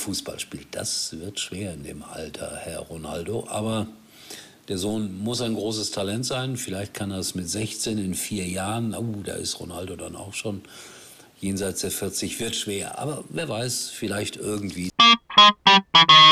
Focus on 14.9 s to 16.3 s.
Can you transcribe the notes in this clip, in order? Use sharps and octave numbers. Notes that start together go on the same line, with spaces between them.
A#3
G#3
G3
E3
D#3